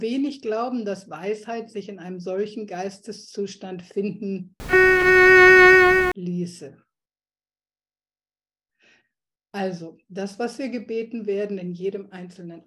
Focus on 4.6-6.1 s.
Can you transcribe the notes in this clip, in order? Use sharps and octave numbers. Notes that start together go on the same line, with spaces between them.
F#4
F#4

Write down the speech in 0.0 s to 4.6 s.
wenig Glauben, dass Weisheit sich in einem solchen Geisteszustand finden